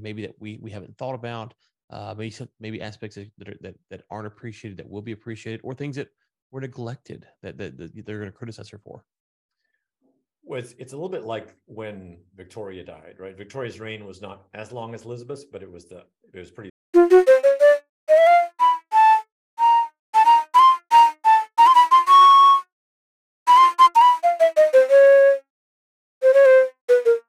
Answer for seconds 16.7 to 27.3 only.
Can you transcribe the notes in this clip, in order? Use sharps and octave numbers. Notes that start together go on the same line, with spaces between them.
F4
F#4
C5
C#5
D5
D#5
E5
F5
B5
A5
A#5
A5
A#5
B5
C6
A#5
A5
A#5
C6
B5
C6
C#6
B5
C6
C6
A#5
B5
F5
E5
D#5
C5
C#5
C5
C#5
C5
B4
A#4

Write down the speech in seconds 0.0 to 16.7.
Maybe that we we haven't thought about. Uh, maybe some, maybe aspects that are, that that aren't appreciated that will be appreciated, or things that were neglected that, that, that they're going to criticize her for? Well, it's, it's a little bit like when Victoria died, right? Victoria's reign was not as long as Elizabeth's, but it was the it was pretty